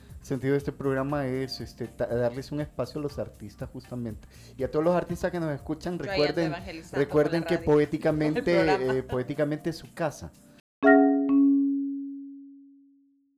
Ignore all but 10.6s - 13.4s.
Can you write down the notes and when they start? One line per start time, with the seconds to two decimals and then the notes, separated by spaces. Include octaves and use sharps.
10.83 C#4 G#4 E5 F#5 F6 A#6
11.29 C#4